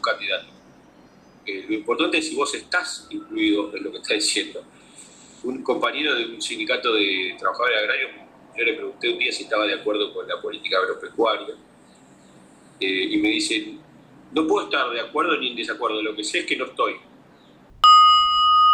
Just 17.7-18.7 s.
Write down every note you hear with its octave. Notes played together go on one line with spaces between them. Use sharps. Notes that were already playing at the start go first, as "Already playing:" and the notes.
D#6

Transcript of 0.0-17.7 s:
candidato. Eh, lo importante es si vos estás incluido en lo que está diciendo. Un compañero de un sindicato de trabajadores agrarios, yo le pregunté un día si estaba de acuerdo con la política agropecuaria eh, y me dice, no puedo estar de acuerdo ni en desacuerdo, lo que sé es que no estoy.